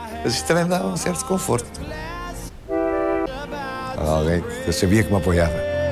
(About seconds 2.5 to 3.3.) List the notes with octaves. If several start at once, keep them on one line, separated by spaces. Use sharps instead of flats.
E4 G4 B4 E5
D5